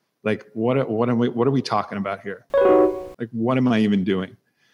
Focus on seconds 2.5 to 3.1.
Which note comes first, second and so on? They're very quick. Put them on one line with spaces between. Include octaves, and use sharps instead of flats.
C#5 B4 G4 F#4 D#4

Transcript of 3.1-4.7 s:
Like, what am I even doing?